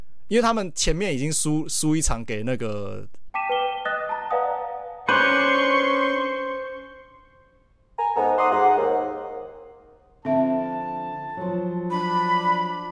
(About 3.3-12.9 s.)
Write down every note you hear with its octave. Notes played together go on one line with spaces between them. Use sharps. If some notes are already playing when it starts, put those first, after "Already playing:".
G5 A5 D6 B6 D#7 E7
B4 G5 G7
D#5 D#6 F#6 A6 A#6
A5 A#5
B4 D5 F5 F#5 G#5 D#6
C#4 D4 B4 C5 C6 C#6
G#5 A#5
G#2 B3 A4 A#5
F#5 A#5 C6 D6 D#6
G#2 G#3 F#5
D#2
D3 F3 C4 E5 A5
F3 F#3
D4 B5